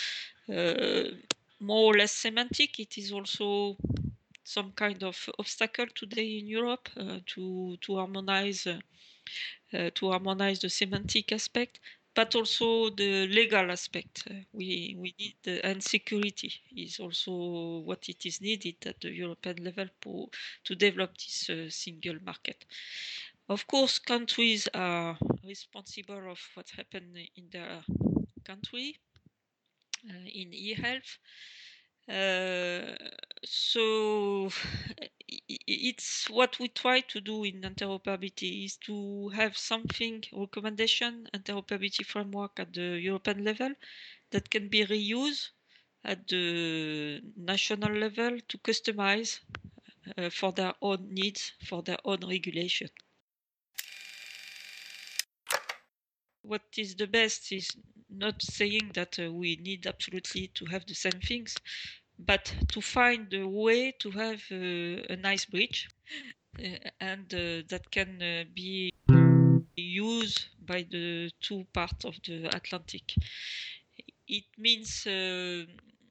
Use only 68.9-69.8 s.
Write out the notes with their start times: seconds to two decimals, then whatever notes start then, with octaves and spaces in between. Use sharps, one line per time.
69.09 C3 E3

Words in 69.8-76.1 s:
used by the two parts of the Atlantic. It means uh,